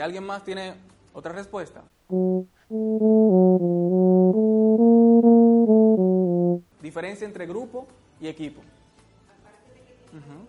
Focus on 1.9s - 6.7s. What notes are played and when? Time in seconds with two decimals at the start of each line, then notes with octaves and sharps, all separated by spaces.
2.11 F#3
2.71 A3
3.00 A3
3.30 F#3
3.60 F3
3.89 F#3
4.33 A3
4.78 A#3
5.23 A#3
5.67 A3
5.97 F#3
6.26 F3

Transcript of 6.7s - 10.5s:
Diferencia entre grupo y equipo. Ujú.